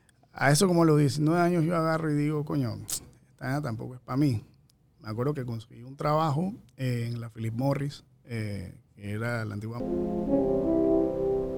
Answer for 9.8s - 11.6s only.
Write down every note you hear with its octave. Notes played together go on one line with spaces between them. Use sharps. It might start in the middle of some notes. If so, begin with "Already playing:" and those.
Already playing: F3 G#3 C4
F4
C3 E3 G3 C4 C#4
E4